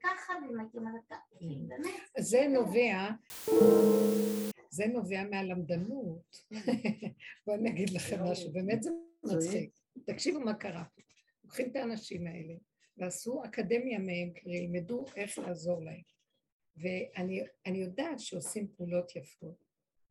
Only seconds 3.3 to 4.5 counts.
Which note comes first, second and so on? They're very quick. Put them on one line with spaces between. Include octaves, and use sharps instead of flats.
A4 E4 A#4 G#3 C5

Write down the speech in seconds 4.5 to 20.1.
זה נובע מהלמדנות. בואו אני אגיד לכם משהו, באמת זה מצחיק. תקשיבו מה קרה. לוקחים את האנשים האלה ועשו אקדמיה מהם, כי ילמדו איך לעזור להם. ואני יודעת שעושים פעולות יפות.